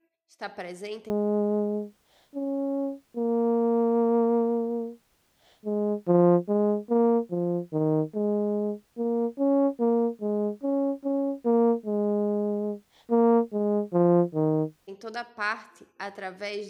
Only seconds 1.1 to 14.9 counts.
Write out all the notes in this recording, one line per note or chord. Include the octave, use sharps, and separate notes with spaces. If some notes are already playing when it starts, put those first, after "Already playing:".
Already playing: G#3
C#4
A#3
G#3
F3
G#3
A#3
F3
D#3
G#3
A#3
C#4
A#3
G#3
C#4
C#4
A#3
G#3
A#3
G#3
F3
D#3